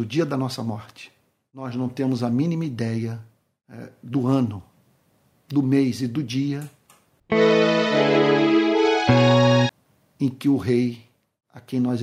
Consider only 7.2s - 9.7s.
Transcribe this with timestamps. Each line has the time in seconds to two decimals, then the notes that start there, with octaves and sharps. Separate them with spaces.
7.32 E3 A3 A4 B4 D#5
7.92 D3 E4 G#4
8.72 A4 F#5 G#5
9.09 B2 C#5 G#5 A#5 A#6